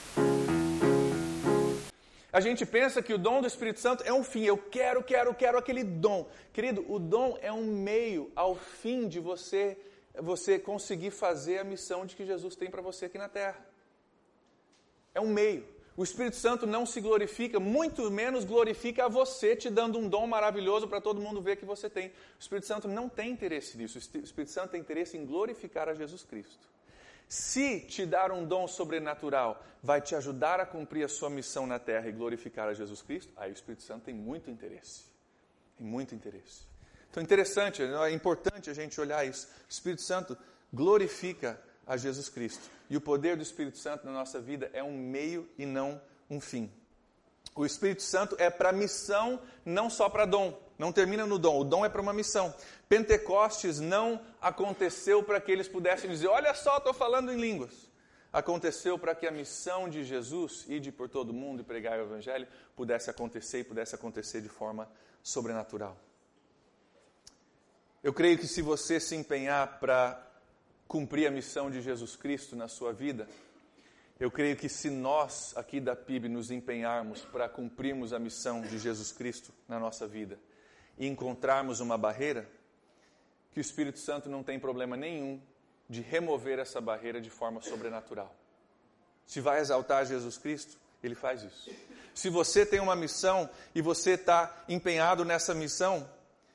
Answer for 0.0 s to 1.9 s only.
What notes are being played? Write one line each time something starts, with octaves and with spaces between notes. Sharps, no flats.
C#3 F3 G#3
E2
C#3 F3 G#3
E2
C#3 F3 G#3